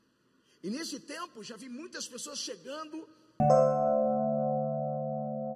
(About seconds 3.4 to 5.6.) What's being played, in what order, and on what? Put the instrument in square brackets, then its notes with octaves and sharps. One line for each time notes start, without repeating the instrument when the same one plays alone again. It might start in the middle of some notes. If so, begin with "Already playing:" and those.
Already playing: [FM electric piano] D3 A3 D5 F#5
C5 E5